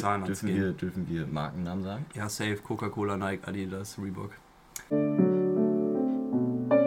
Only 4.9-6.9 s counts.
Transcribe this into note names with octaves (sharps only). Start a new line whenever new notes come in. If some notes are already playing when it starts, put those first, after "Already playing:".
Already playing: D3 A3 D5
F#3
A3
C4
B2
C#4 D5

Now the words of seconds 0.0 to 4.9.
Zahnarzt dürfen, gehen. wir, dürfen wir Markennamen sagen? Ja, safe, Coca-Cola, Nike, Adidas, Reebok.